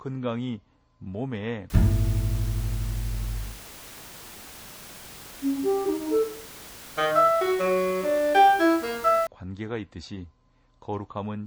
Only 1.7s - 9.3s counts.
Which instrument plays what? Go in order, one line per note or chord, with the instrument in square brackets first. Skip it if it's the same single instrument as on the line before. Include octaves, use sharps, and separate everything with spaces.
[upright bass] G1 A2
[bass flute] C#4
G4
D#4
A4
[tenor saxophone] D#3
E5
F#4
F#3
D4
G4
E4
A#3
E5